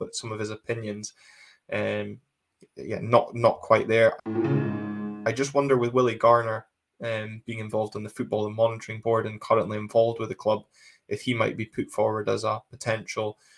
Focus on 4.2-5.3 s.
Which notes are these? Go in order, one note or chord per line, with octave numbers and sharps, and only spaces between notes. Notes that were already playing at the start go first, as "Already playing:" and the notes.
A2
A#2
C#3
G#2